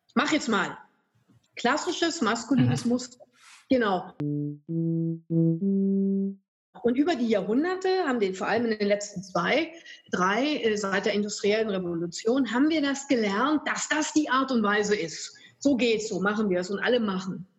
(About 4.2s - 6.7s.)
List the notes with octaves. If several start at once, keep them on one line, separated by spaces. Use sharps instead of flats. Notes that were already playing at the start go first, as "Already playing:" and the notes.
Already playing: D3
E3
E3
G3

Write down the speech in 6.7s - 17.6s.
Und über die Jahrhunderte haben den vor allem in den letzten zwei, drei, äh, seit der industriellen Revolution, haben wir das gelernt, dass das die Art und Weise ist so geht's, so machen wir es und alle machen.